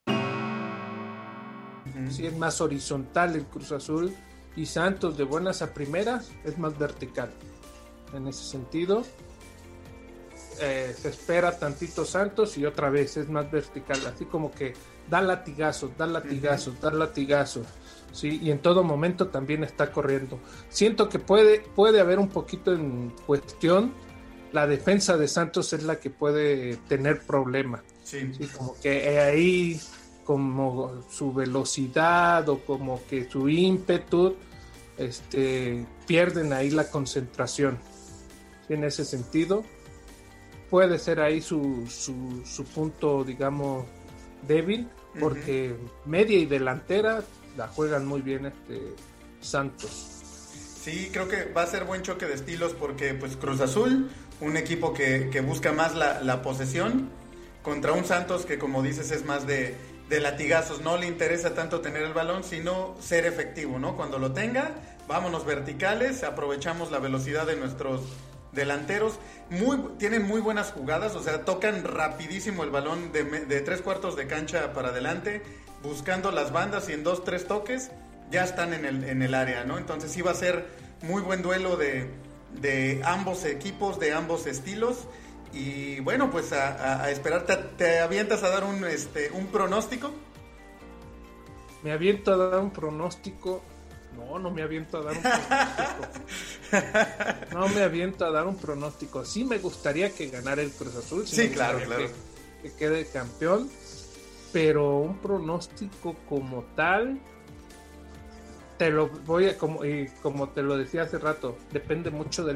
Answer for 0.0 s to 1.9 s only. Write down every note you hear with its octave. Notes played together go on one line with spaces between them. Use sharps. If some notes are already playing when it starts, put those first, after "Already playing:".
C2 A2 C3 E5 F7